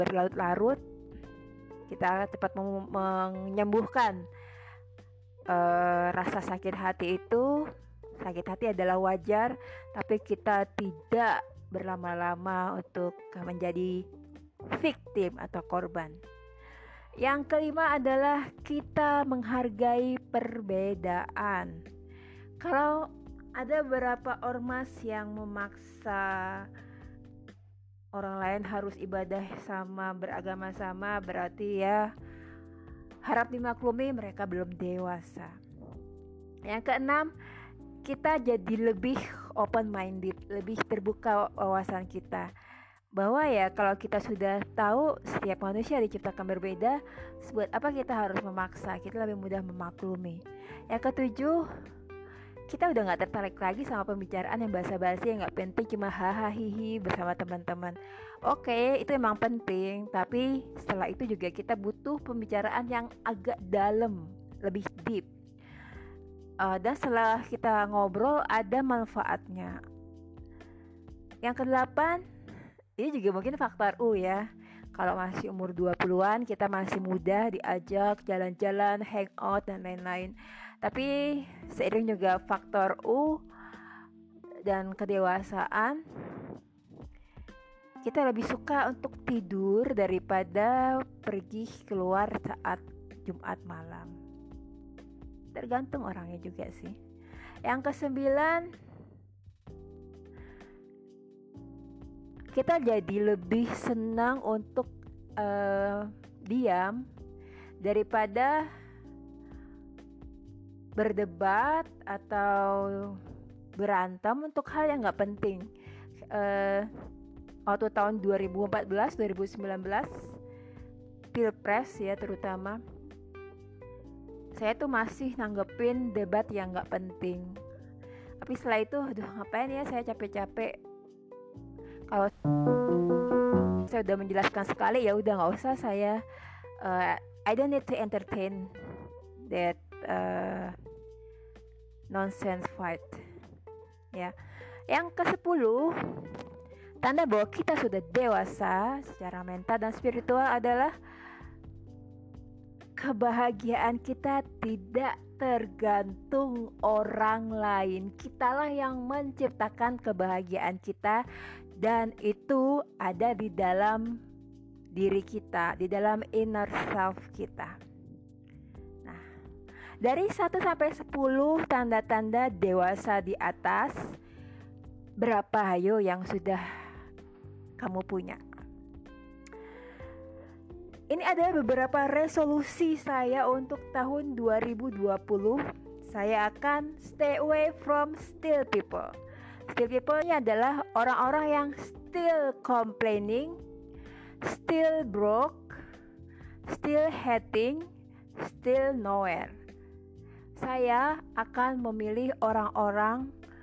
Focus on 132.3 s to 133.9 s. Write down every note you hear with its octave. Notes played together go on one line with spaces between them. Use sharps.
D3
B3
F3
B3
B3
F#2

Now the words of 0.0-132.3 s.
berlarut-larut. Kita cepat menyembuhkan uh, rasa sakit hati itu. Sakit hati adalah wajar tapi kita tidak berlama-lama untuk menjadi victim atau korban. Yang kelima adalah kita menghargai perbedaan. Kalau ada beberapa ormas yang memaksa orang lain harus ibadah sama, beragama sama, berarti ya harap dimaklumi mereka belum dewasa. Yang keenam, kita jadi lebih open minded, lebih terbuka wawasan kita. Bahwa ya kalau kita sudah tahu setiap manusia diciptakan berbeda, buat apa kita harus memaksa? Kita lebih mudah memaklumi. Yang ketujuh, kita udah nggak tertarik lagi sama pembicaraan yang basa-basi yang nggak penting cuma hahaha bersama teman-teman. Oke, itu emang penting, tapi setelah itu juga kita butuh pembicaraan yang agak dalam, lebih deep. Uh, dan setelah kita ngobrol ada manfaatnya. Yang kedelapan, ini juga mungkin faktor U ya. Kalau masih umur 20-an, kita masih muda diajak jalan-jalan, hangout dan lain-lain. Tapi seiring juga faktor U dan kedewasaan kita lebih suka untuk tidur daripada pergi keluar saat Jumat malam. Tergantung orangnya juga sih. Yang kesembilan, kita jadi lebih senang untuk uh, diam daripada berdebat atau berantem untuk hal yang nggak penting. Uh, waktu tahun 2014, 2019 pilpres ya terutama, saya tuh masih nanggepin debat yang nggak penting. Tapi setelah itu, aduh ngapain ya saya capek-capek. Kalau